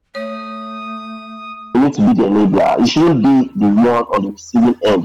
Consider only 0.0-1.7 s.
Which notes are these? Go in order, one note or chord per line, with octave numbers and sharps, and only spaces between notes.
A3 C#5 D#6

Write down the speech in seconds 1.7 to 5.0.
You need to be the enabler. You shouldn't be the one on the receiving end.